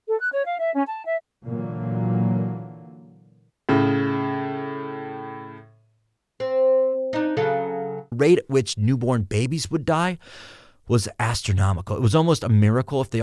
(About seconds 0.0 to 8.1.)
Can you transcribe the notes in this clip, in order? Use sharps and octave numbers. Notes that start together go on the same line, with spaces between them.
A4
F#6
C#5
F5
E5
C#4
A5
E5
A#2 D3 E3 F#3 A#3
A2 C#3
C4
D4 D#4
C#3 F#3 A4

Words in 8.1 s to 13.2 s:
rate at which newborn babies would die was astronomical. It was almost a miracle if they